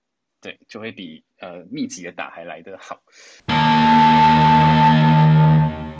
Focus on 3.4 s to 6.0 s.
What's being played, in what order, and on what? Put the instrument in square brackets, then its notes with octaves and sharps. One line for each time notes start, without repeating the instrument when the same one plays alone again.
[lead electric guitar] D#2 A#3 [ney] A5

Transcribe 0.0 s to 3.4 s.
对，就会比呃密集的打还来得好。